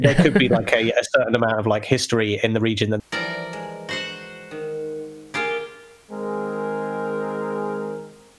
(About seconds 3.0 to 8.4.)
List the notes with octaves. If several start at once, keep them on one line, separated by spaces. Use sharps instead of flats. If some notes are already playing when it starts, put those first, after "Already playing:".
E3 F3 G3 A#4 D5
G#3
F#4 C5 F#5
D#3
A#3 F4 G4 G#4 A#5
D#3 G#3 C4 G#4 A#4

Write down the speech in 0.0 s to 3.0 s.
there could be like a, a, certain amount of like history in the region that